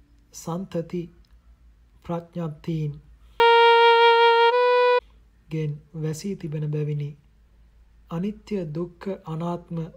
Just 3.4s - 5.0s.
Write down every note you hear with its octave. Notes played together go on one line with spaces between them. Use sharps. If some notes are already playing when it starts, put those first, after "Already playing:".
Already playing: A#4
B4